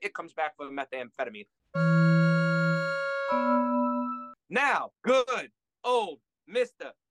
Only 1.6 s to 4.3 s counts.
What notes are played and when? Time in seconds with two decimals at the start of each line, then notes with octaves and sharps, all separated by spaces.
1.75 E3 C#5 F6
3.28 B3 D5 B5 E6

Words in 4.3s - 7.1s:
Now, good old Mr.